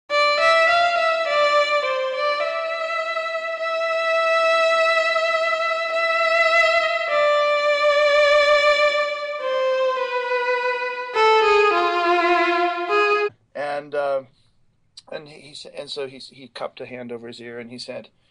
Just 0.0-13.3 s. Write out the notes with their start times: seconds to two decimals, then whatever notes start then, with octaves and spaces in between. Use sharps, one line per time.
0.11 D5
0.40 E5
0.69 F5
0.98 E5
1.28 D5
1.85 C5
2.15 D5
2.44 E5
3.60 E5
5.92 E5
7.09 D5
9.41 C5
9.99 B4
11.15 A4
11.44 G#4
11.74 F4
12.90 G#4